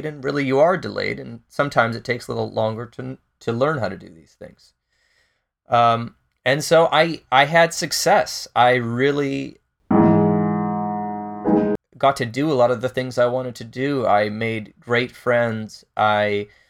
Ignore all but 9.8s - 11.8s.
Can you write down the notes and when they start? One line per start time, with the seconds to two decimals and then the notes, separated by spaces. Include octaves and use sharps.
9.91 G#2 E3 G#3
11.45 G#3 D#4 G#4 B4